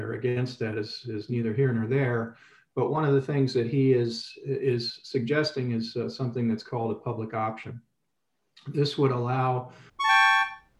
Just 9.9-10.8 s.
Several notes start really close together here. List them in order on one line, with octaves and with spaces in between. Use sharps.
C#6 A5 G5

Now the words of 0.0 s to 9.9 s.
or against that is, is neither here nor there. But one of the things that he is, is suggesting is uh, something that's called a public option. This would allow